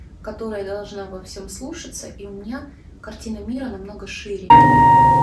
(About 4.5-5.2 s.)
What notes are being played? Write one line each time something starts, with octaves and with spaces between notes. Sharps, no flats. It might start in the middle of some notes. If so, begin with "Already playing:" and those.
Already playing: A#5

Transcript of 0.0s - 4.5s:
которая должна во всем слушаться, и у меня картина мира намного шире.